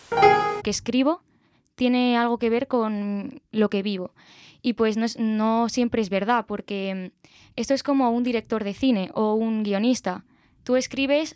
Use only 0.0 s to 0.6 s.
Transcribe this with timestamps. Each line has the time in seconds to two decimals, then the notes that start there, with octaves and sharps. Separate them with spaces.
0.12 A#4
0.17 G5
0.22 G#4